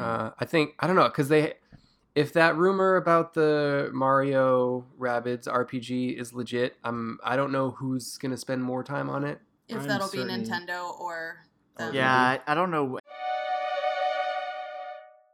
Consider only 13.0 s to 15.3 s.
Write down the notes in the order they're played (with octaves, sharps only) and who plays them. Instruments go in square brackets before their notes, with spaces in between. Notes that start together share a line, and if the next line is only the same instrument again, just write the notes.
[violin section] D5 D#5 F#5